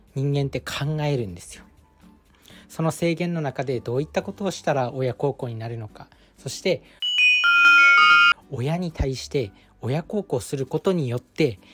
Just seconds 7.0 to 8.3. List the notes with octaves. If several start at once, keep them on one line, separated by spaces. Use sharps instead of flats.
F#7
D#7
F6
F6
C#7
D#6
F6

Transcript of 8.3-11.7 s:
親に対して親孝行することによって